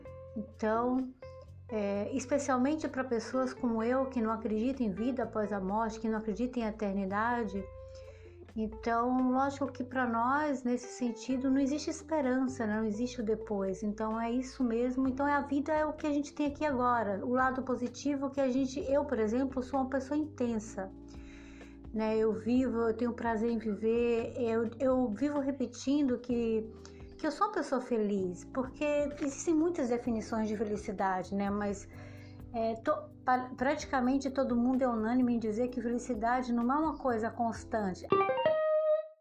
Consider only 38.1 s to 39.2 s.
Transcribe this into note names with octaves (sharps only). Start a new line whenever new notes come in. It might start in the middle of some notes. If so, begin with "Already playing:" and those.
G4
G5
C5
A#5
D#5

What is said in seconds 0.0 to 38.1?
Então, é, especialmente para pessoas como eu que não acreditam em vida após a morte, que não acreditam em eternidade, então, lógico que para nós, nesse sentido, não existe esperança, né? não existe o depois. Então, é isso mesmo. Então, a vida é o que a gente tem aqui agora. O lado positivo que a gente, eu, por exemplo, sou uma pessoa intensa. Né? Eu vivo, eu tenho prazer em viver. Eu, eu vivo repetindo que que eu sou uma pessoa feliz, porque existem muitas definições de felicidade, né? Mas é, to, praticamente todo mundo é unânime em dizer que felicidade não é uma coisa constante.